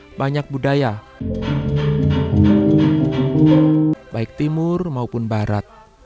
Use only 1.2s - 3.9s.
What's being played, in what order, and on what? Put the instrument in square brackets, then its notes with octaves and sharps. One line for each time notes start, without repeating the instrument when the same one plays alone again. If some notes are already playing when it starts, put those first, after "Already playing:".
Already playing: [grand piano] F1
C4
D3
D2
G#3
F2
C3
G#2
G3
D#3
C3
C3
C3
D#3
C4